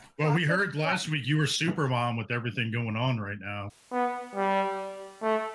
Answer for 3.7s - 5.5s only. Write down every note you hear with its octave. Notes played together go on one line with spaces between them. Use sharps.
B3
G3
A3